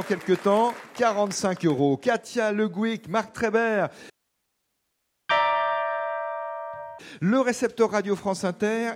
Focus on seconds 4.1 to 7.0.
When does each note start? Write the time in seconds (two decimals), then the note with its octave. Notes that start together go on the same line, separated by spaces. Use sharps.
5.29 D5 E5 A#5 D6 G6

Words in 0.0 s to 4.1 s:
quelques temps 45 euros. Katia Le Gouic, Marc Trébert,